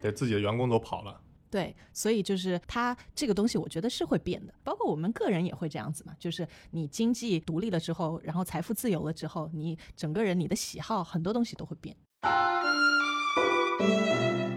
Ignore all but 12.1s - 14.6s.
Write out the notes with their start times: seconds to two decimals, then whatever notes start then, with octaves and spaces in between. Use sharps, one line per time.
12.24 F4 G5 A5 A#5 E6 F#6
12.63 D4 F6
13.02 D6
13.37 F4 G4 B4
13.79 G3 A3 E5
14.10 B1 C3 F4